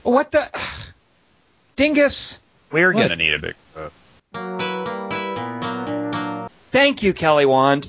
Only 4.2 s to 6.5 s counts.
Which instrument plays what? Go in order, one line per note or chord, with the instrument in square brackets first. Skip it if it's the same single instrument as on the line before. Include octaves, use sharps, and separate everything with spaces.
[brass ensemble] F#3 [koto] A#3
[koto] E4 B4 E5
[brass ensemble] G3 [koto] A#3
[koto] E4 B4 E5
[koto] A#2 [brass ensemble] B3
[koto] F#3 A#3
[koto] A#2 [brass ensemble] D4
[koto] F#3 A#3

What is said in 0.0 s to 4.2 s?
What the? Dingus! We're gonna need a bigger boat.